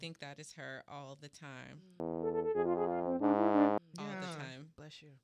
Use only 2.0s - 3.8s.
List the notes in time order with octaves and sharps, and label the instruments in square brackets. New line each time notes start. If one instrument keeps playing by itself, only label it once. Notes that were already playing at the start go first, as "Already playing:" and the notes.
Already playing: [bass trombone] E2
[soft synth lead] A4
A4
A4
[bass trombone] F2 [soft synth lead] G#4
[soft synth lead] F4
G#4
F4
C4
[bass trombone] G#2 [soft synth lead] D4
[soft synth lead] E4
D4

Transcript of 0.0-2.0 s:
think that is her all the time.